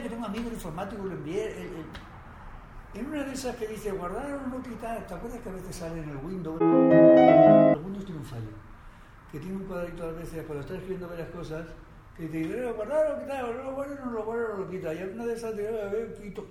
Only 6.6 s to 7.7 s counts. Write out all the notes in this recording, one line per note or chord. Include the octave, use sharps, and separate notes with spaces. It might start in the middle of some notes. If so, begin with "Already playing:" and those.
Already playing: E3 G#4
C4
E3 D#5
C4
F#5
D#3 E5
G#3 C4